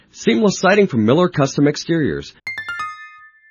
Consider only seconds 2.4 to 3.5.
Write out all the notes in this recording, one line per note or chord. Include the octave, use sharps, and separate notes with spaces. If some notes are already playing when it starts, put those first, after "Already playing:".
C7
A6
F6
D#6